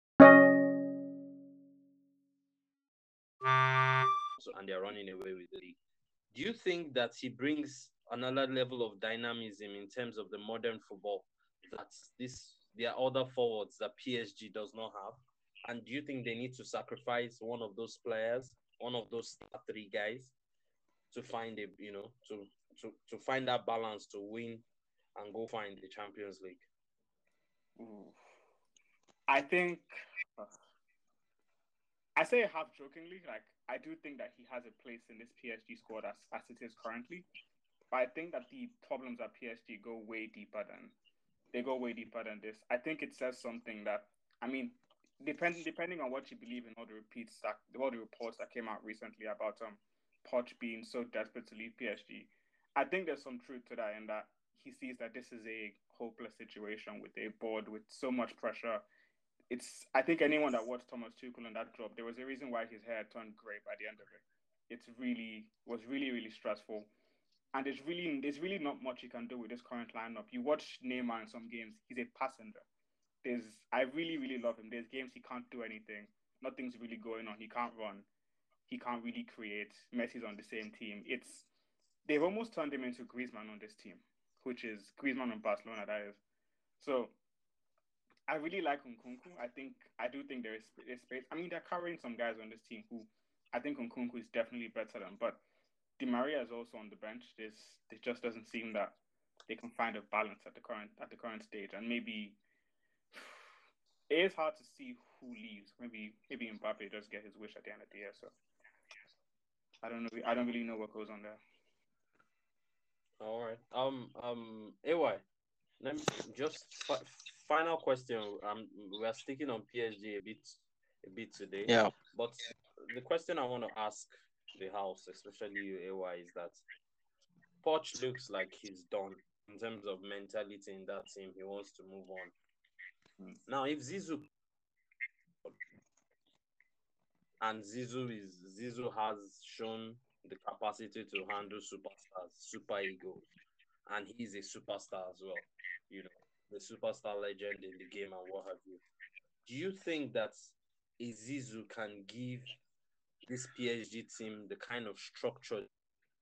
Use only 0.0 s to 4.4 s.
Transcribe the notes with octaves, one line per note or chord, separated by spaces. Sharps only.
C#4 D#5
C3 D6